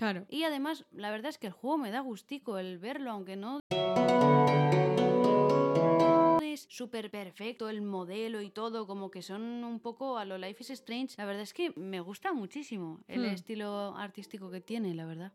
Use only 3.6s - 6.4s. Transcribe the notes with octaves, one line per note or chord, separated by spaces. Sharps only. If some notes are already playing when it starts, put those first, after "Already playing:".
F#3 E5
B3
F#5
D3
D3 G5
F#3
B3
G#3
C#4
E3
E4 G5